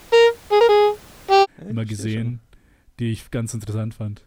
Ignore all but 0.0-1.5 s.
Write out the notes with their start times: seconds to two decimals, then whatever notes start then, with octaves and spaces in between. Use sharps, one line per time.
0.13 A#4
0.52 G#4
0.61 A#4
0.69 G#4
1.31 G4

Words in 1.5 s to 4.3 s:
immer gesehen, schon. Die ich ganz interessant fand.